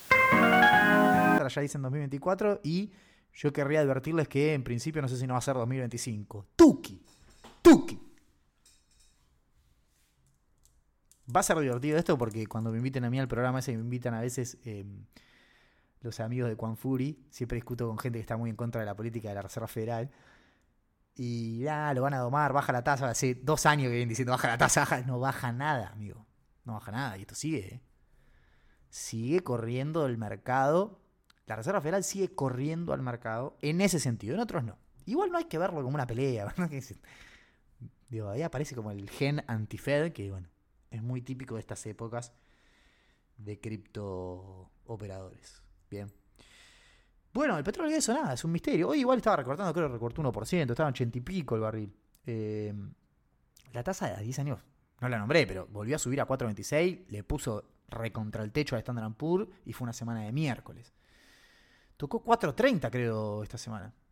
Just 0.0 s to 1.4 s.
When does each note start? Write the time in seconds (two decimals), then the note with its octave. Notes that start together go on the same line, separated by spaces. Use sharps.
0.11 C5
0.32 F#3 A#3 D#4 C#5
0.43 F5
0.53 F#5
0.62 G#5
0.73 F3 G#3 C4 D#4 F#5
1.14 F3 G#3 C4 D#4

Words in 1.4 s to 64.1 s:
ahora ya dicen 2024, y yo querría advertirles que en principio no sé si no va a ser 2025. Tuki, Tuki. Va a ser divertido esto porque cuando me inviten a mí al programa ese, me invitan a veces em, los amigos de Juan Fury, siempre discuto con gente que está muy en contra de la política de la Reserva Federal. Y ya lo van a domar, baja la tasa. Hace dos años que vienen diciendo baja la tasa, no baja nada, amigo. No baja nada. Y esto sigue. ¿eh? Sigue corriendo el mercado. La Reserva Federal sigue corriendo al mercado en ese sentido. En otros no. Igual no hay que verlo como una pelea. Digo, ahí aparece como el gen anti-Fed, que bueno, es muy típico de estas épocas de cripto operadores. Bien. Bueno, el petróleo eso nada, es un misterio. Hoy igual estaba recortando, creo que recortó 1%, estaba en 80 y pico el barril. Eh, la tasa de 10 años, no la nombré, pero volvió a subir a 4.26, le puso recontra el techo a Standard Poor's y fue una semana de miércoles. Tocó 4.30 creo esta semana,